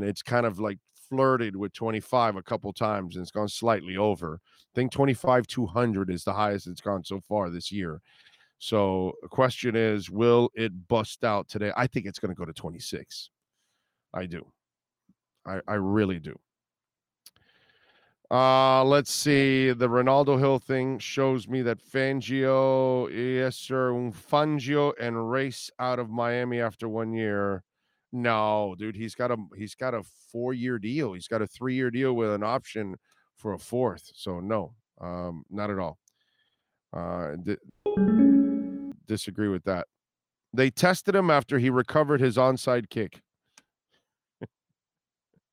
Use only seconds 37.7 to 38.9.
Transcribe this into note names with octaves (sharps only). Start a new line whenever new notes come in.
G#4
G3
A3
C#4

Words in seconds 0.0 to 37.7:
it's kind of like flirted with 25 a couple times and it's gone slightly over. I think 25 200 is the highest it's gone so far this year. So the question is, will it bust out today? I think it's going to go to 26. I do. I, I really do. Uh, let's see. The Ronaldo Hill thing shows me that Fangio, yes, sir, Fangio and race out of Miami after one year. No, dude, he's got a he's got a four year deal. He's got a three year deal with an option for a fourth. So no, um, not at all. Uh, d-